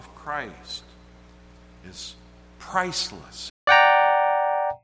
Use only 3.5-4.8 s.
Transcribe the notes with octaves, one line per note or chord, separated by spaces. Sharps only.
D5 F#5 G5 A#5